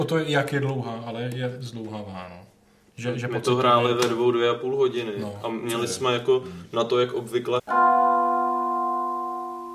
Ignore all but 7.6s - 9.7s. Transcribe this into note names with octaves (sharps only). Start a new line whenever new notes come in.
B3 F4 F#5 G#5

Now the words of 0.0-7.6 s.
to, jak je dlouhá, ale je zdlouhavá, no. Že, že My to hráli ve dvou, dvě a půl hodiny no, a měli jsme jako hmm. na to, jak obvykle